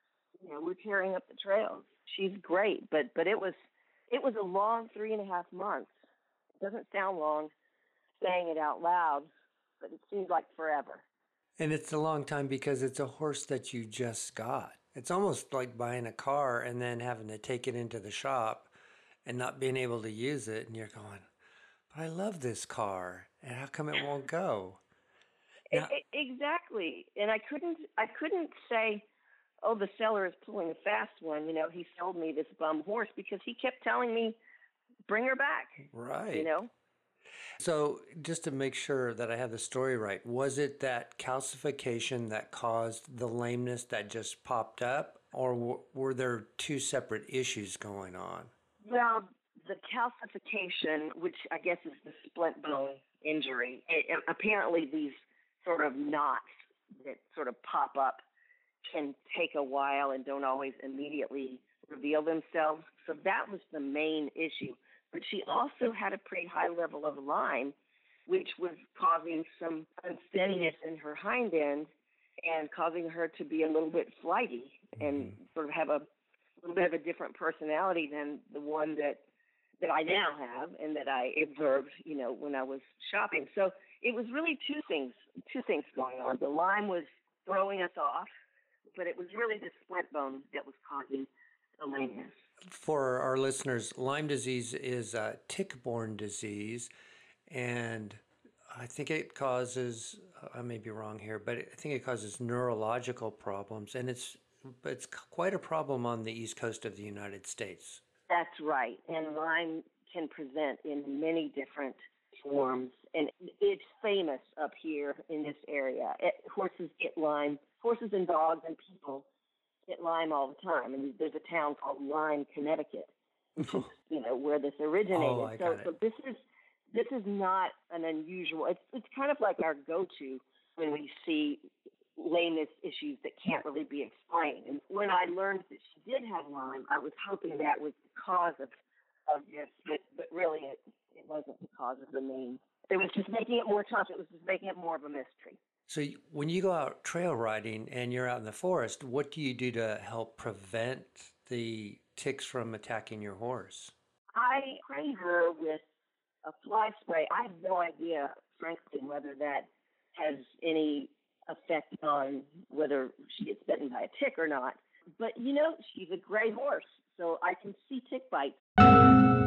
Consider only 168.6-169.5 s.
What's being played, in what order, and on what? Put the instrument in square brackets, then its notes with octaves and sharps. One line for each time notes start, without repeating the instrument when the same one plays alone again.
[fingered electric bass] C#2 G2 B2 [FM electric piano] G#3 A#3 C4 [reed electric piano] F#5 E6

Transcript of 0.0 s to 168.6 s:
you know, we're tearing up the trails. She's great, but but it was it was a long three and a half months. It doesn't sound long saying it out loud, but it seems like forever. And it's a long time because it's a horse that you just got. It's almost like buying a car and then having to take it into the shop and not being able to use it. And you're going, but I love this car. And how come it won't go? Now- exactly. And I couldn't I couldn't say, oh, the seller is pulling a fast one. You know, he sold me this bum horse because he kept telling me, bring her back. Right. You know. So, just to make sure that I have the story right, was it that calcification that caused the lameness that just popped up, or w- were there two separate issues going on? Well, the calcification, which I guess is the splint bone injury, it, it- apparently these sort of knots that sort of pop up can take a while and don't always immediately reveal themselves. So that was the main issue. But she also had a pretty high level of Lyme, which was causing some unsteadiness in her hind end and causing her to be a little bit flighty and mm-hmm. sort of have a little bit of a different personality than the one that that I now have and that I observed, you know, when I was shopping. So it was really two things, two things going on. The Lyme was throwing us off, but it was really the splint bone that was causing For our listeners, Lyme disease is a tick borne disease, and I think it causes, I may be wrong here, but I think it causes neurological problems, and it's, it's quite a problem on the east coast of the United States. That's right. And Lyme can present in many different forms, and it's famous up here in this area. It, horses get Lyme. Horses and dogs and people get Lyme all the time. And there's a town called Lyme, Connecticut, you know where this originated. Oh, so, so this is this is not an unusual. It's it's kind of like our go-to when we see lameness issues that can't really be explained. And when I learned that she did have Lyme, I was hoping that was the cause of of this, but, but really it, it wasn't the cause of the main. It was just making it more tough. It was just making it more of a mystery. So when you go out trail riding and you're out in the forest, what do you do to help prevent the ticks from attacking your horse? I spray her with a fly spray. I have no idea, frankly, whether that has any effect on whether she gets bitten by a tick or not. But you know, she's a gray horse, so I can see tick bites.